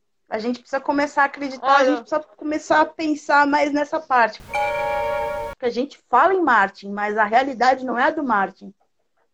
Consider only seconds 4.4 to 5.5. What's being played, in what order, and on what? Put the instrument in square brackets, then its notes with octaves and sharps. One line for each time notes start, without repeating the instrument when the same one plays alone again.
[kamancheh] A#4 C#5 [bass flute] D5 [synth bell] G#5 D7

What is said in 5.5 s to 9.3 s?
porque a gente fala em Martin, mas a realidade não é a do Martin.